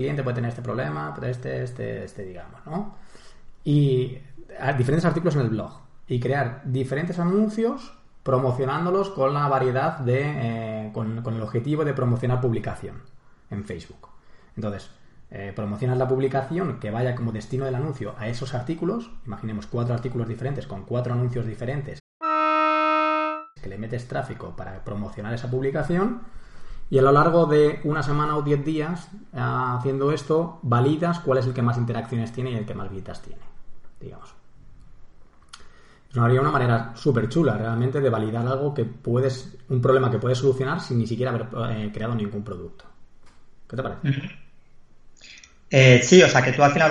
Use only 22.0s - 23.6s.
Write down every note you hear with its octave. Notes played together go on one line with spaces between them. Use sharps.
D#4 E6